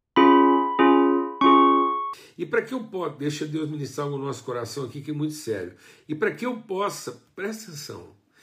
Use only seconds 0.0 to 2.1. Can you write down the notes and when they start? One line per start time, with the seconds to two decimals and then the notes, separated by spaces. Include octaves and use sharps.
0.16 C#4 F4 G#4 B5
0.79 C#4 F4 G#4
1.41 C#4 F4 G#4 C#6